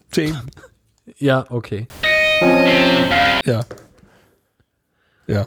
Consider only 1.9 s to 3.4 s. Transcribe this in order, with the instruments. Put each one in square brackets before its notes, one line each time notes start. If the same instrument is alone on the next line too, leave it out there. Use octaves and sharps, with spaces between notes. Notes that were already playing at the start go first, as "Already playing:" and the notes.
[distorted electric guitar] D#5 [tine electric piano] A#6 C#7
[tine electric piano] F3 C4 C#4
[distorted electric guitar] C3
[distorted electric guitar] C2 F#2 [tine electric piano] F5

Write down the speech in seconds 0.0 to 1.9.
Themen, Ja, okay.